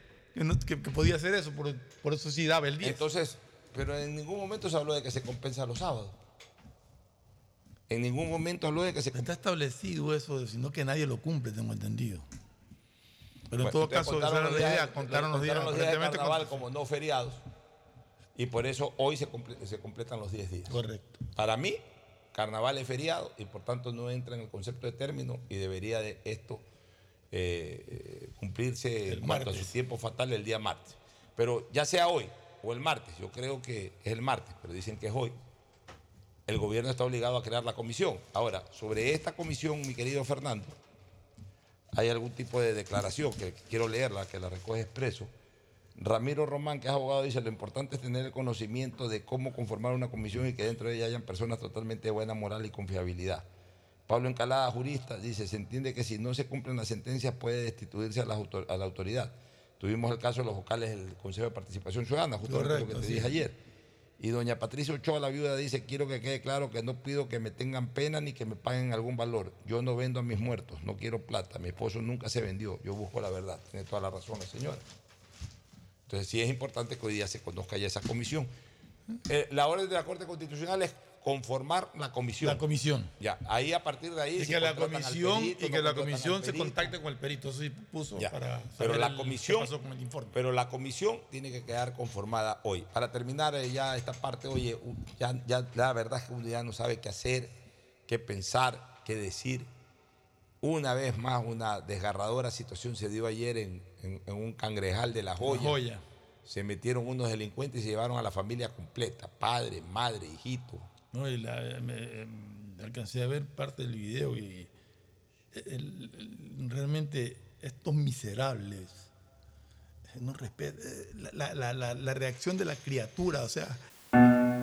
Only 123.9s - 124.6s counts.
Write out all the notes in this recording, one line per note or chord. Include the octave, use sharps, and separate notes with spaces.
B2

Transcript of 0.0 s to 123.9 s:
que, no- que- que podía hacer eso, por, por eso sí daba el día. Entonces, pero en ningún momento se habló de que se compensa los sábados. En ningún momento habló de que se Está establecido eso, sino que nadie lo cumple, tengo entendido. Pero en Bueno, todo caso, esa contaron era los la días- idea, contaron los días. de carnaval como no feriados. Y por eso hoy se, comple- se completan los 10 días. Correcto. Para mí, carnaval es feriado y por tanto no entra en el concepto de término y debería de esto eh, eh, cumplirse en cuanto a su martes. tiempo fatal el día martes. Pero ya sea hoy o el martes, yo creo que es el martes, pero dicen que es hoy, el gobierno está obligado a crear la comisión. Ahora, sobre esta comisión, mi querido Fernando, hay algún tipo de declaración que quiero leerla, que la recoge expreso. Ramiro Román, que es abogado, dice, lo importante es tener el conocimiento de cómo conformar una comisión y que dentro de ella hayan personas totalmente de buena moral y confiabilidad. Pablo Encalada, jurista, dice, se entiende que si no se cumplen las sentencias puede destituirse a la, autor- a la autoridad. Tuvimos el caso de los vocales del Consejo de Participación Ciudadana, justamente lo que te sí. dije ayer. Y doña Patricia Ochoa, la viuda, dice, quiero que quede claro que no pido que me tengan pena ni que me paguen algún valor. Yo no vendo a mis muertos, no quiero plata. Mi esposo nunca se vendió, yo busco la verdad. Tiene toda la razón la señora. Entonces sí es importante que hoy día se conozca ya esa comisión. Eh, la orden de la Corte Constitucional es conformar la comisión. La comisión. Ya, ahí a partir de ahí... Y que la comisión, perito, y no que la comisión se contacte con el perito. Eso sí puso Ya, para pero saber la el- comisión, qué pasó con el informe. pero la comisión tiene que quedar conformada hoy. Para terminar eh, ya esta parte, oye, ya, ya la verdad es que uno ya no sabe qué hacer, qué pensar, qué decir. Una vez más, una desgarradora situación se dio ayer en, en- en un cangrejal de La Joya. La Joya. Se metieron unos delincuentes y se llevaron a la familia completa, padre, madre, hijito. No, y la- me- em, alcancé a ver parte del video y el- el- realmente estos miserables eh, no respetan la, la- la- la reacción de la criatura, o sea,